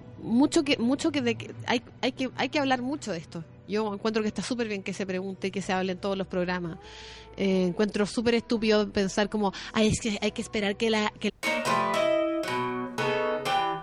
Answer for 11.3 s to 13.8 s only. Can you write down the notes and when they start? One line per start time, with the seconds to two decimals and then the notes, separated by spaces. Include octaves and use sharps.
11.43 A#3 D4 D#4 C#5
11.65 F3 G3 A3 B4
11.94 E4 D#5
12.43 B2 F#3
12.98 C#3 B3 D#4 A4
13.45 E3 D4 G4 G5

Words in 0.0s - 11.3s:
mucho que mucho que, de, hay hay que hay que hablar mucho de esto. Yo encuentro que está súper bien que se pregunte y que se hable en todos los programas. Eh, encuentro súper estúpido pensar como, ay, es que hay que esperar que la, que